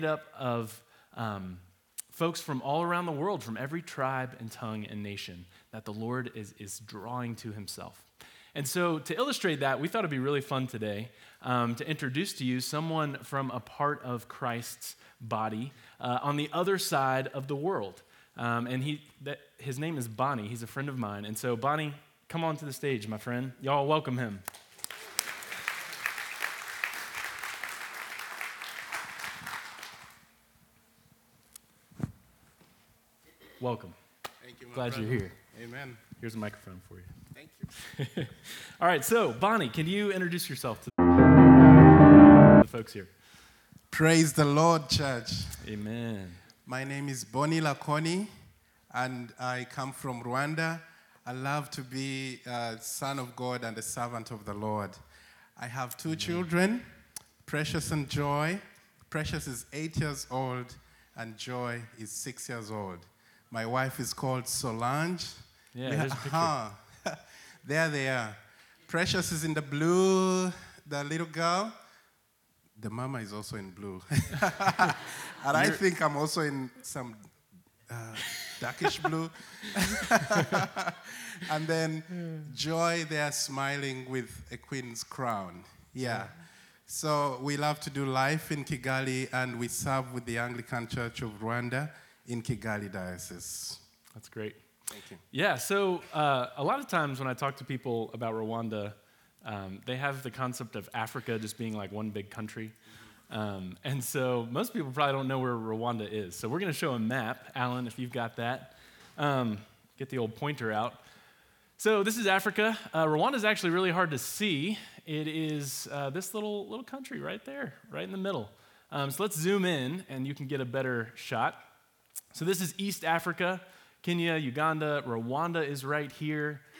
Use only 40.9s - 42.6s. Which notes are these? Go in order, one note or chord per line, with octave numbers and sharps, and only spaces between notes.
F2
C3 D#3
F2
C3 D#3
D#2
D3 G#3 D4
D#2
D3 G#3 D4